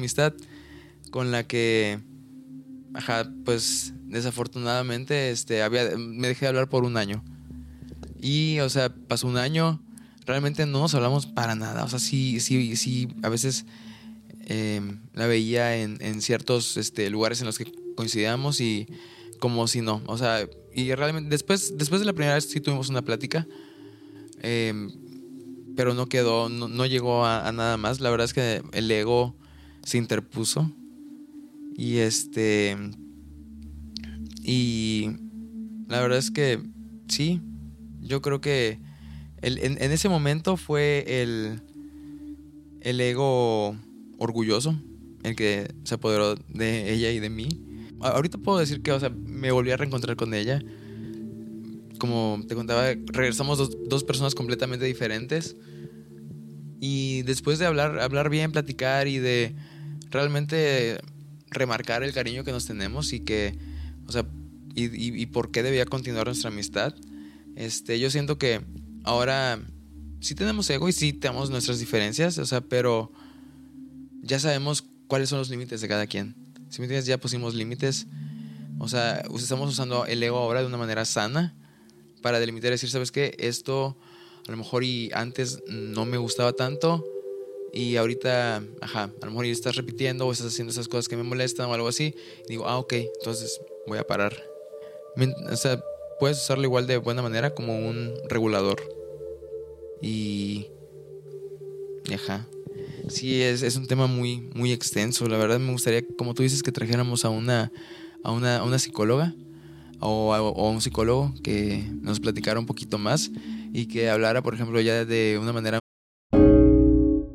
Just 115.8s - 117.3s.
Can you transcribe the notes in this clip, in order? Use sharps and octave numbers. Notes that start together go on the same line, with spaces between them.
F1 A#1 C#4 D#4 G#4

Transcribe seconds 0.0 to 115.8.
amistad con la que, ajá, pues desafortunadamente este, había, me dejé de hablar por un año. Y, o sea, pasó un año, realmente no nos hablamos para nada. O sea, sí, sí, sí, a veces Em, la veía en, ciertos este, lugares en los que coincidíamos y como si no. O sea, y realmente después, después de la primera vez sí tuvimos una plática, em, pero no quedó, no, llegó a, nada más. La verdad es que el ego se interpuso y este... Y la verdad es que sí, yo creo que en, en ese momento fue el, el ego orgulloso, el que se apoderó de ella y de mí. Ahorita puedo decir que, o sea, me volví a reencontrar con ella. Como te contaba, regresamos dos, personas completamente diferentes. Y después de hablar, hablar bien, platicar y de realmente remarcar el cariño que nos tenemos y que, o sea, y, y, por qué debía continuar nuestra amistad, este, yo siento que ahora sí tenemos ego y sí tenemos nuestras diferencias, o sea, pero ya sabemos cuáles son los límites de cada quien. Si me entiendes, ya pusimos límites. O sea, estamos usando el ego ahora de una manera sana para delimitar y decir, ¿sabes qué? Esto a lo mejor y antes no me gustaba tanto y ahorita, ajá, a lo mejor ya estás repitiendo o estás haciendo esas cosas que me molestan o algo así. Y digo, ah, ok, entonces voy a parar. O sea, puedes usarlo igual de buena manera como un regulador. Y... Ajá sí es, es, un tema muy, muy extenso. La verdad me gustaría, como tú dices, que trajéramos a una, a una, una psicóloga o a, un psicólogo que nos platicara un poquito más y que hablara, por ejemplo, ya de una manera